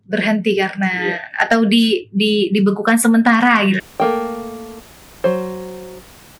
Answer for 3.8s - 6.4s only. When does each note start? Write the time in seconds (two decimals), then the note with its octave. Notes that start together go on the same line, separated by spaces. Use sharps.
4.00 A3 A#3 G5
5.24 F#3 C5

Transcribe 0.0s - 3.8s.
berhenti karena Iya. atau di, di dibekukan sementara gitu